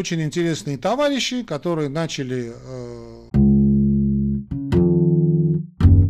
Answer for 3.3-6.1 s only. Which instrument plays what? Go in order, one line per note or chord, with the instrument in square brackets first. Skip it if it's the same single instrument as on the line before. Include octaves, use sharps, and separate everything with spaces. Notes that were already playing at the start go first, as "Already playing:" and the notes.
[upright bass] C#2
C#3
F2 D#3
F#1 D#2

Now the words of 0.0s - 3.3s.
очень интересные товарищи, которые начали э,